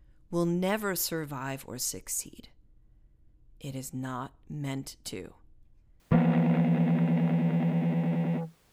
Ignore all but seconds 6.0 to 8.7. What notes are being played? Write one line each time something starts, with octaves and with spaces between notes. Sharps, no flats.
E3 F3 A#3 B3